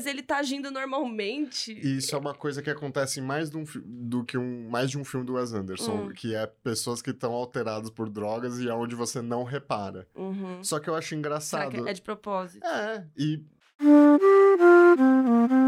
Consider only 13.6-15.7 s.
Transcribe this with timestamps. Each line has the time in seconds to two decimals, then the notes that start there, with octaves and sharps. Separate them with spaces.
13.81 D4
14.20 G4
14.58 F4
14.98 C4
15.22 C4
15.27 A#3
15.49 C4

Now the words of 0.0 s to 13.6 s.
ele tá agindo normalmente. E isso é uma coisa que acontece mais um, do que um, mais de um filme do Wes Anderson, hum. que é pessoas que estão alteradas por drogas e é onde você não repara. Uhum. Só que eu acho engraçado. É de propósito? É, e